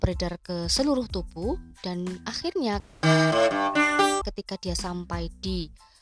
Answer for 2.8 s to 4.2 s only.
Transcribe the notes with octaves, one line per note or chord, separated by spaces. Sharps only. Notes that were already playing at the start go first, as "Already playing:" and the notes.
D#3
A2
G2
D4
G4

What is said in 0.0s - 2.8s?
beredar ke seluruh tubuh dan akhirnya